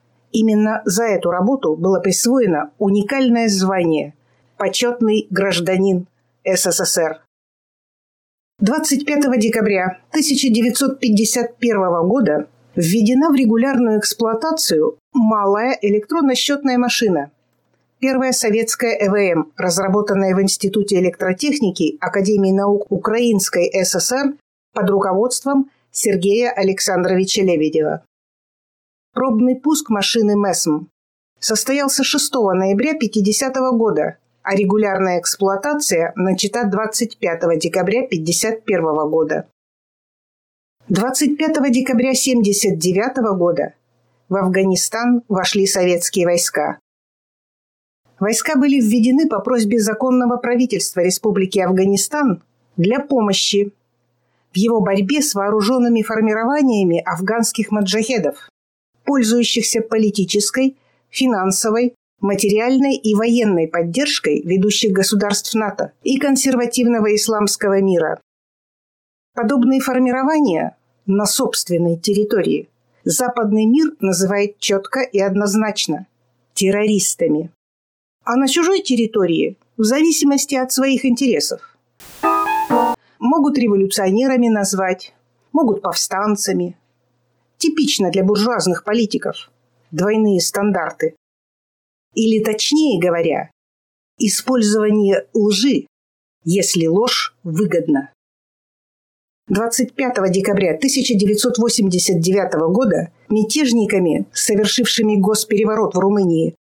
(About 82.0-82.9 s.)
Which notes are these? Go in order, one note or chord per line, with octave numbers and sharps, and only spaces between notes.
E4 G4 A5 D#6
G#5 A5
A#3 B3 D4 A#5